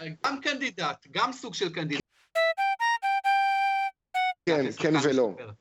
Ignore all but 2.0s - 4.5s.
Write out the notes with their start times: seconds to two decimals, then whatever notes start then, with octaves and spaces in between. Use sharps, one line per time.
2.35 E5
2.58 G5
2.80 A#5
3.03 G5
3.24 G5
4.14 F#5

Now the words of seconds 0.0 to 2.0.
גם קנדידט, גם סוג של קנדידט.